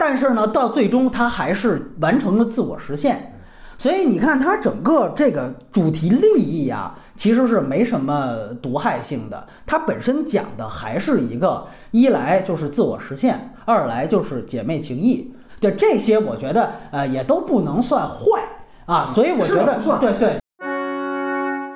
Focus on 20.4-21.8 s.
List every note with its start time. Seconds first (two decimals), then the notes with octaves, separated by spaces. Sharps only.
20.61 F#3 C#4 F#4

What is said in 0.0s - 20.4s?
但是呢，到最终他还是完成了自我实现。所以你看，它整个这个主题利益啊，其实是没什么毒害性的。它本身讲的还是一个，一来就是自我实现。二来就是姐妹情谊，对这些我觉得呃也都不能算坏啊，所以我觉得对对对。